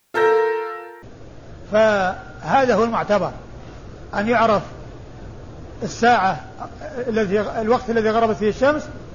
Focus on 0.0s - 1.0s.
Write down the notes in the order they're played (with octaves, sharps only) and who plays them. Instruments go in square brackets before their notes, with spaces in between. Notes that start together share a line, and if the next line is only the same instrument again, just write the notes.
[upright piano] F4 A4 A#4 G6 A#6